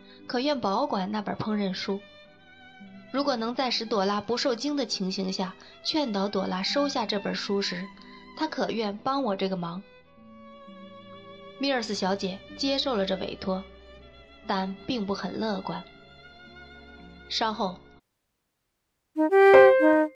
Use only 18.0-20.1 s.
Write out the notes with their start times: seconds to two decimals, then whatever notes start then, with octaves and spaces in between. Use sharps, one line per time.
19.16 D#4
19.30 G4
19.54 C5
19.80 D#4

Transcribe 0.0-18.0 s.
可愿保管那本烹饪书？如果能在使朵拉不受惊的情形下劝导朵拉收下这本书时，她可愿帮我这个忙？米尔斯小姐接受了这委托。但并不很乐观。稍后，